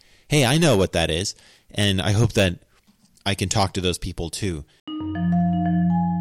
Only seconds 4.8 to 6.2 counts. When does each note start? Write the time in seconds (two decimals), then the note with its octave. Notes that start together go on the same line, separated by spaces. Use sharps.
4.88 D#4
5.01 F#2
5.15 F3
5.32 F5
5.53 D#4
5.65 F3
5.90 G#5